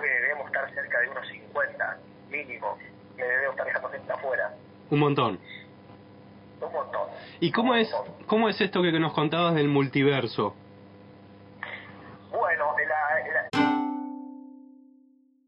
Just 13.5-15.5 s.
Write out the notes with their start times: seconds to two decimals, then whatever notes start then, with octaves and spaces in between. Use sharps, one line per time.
13.53 C4 D4 F#5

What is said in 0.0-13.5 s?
que debemos estar cerca de unos 50 mínimo, que debemos estar dejando gente afuera, Un montón. un montón. ¿Y cómo es, cómo es esto que nos contabas del multiverso? Bueno, la, la,